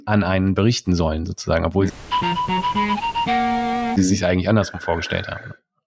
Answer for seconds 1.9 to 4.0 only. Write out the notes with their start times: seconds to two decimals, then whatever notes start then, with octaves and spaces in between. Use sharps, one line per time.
2.11 B5
2.22 F3 A#5
2.35 B5
2.49 F#3 A#5
2.62 B5
2.75 G#3 B5
2.88 B5
2.96 G#5
3.01 A#5
3.14 A#5
3.27 A#3 F#5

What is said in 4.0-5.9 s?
sie sich eigentlich andersrum vorgestellt haben?